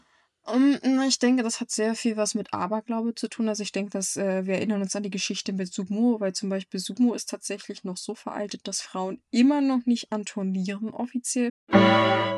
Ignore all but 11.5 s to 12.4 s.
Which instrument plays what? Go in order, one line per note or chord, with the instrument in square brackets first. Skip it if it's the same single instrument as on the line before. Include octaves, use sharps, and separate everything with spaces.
[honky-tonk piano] A2 G3 [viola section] E4 C#5 B5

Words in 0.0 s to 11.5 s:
Um, ich denke, das hat sehr viel was mit Aberglaube zu tun. Also ich denke, dass äh, wir erinnern uns an die Geschichte mit Sumo, weil zum Beispiel Sumo ist tatsächlich noch so veraltet, dass Frauen immer noch nicht an Turnieren offiziell